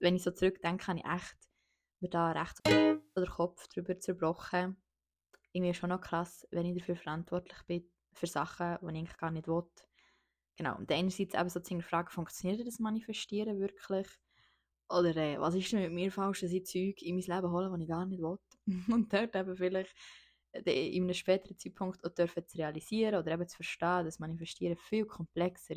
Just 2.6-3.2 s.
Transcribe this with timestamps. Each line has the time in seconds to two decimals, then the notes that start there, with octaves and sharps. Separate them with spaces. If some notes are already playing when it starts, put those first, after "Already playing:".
2.65 D#4
2.68 G#4
2.71 B4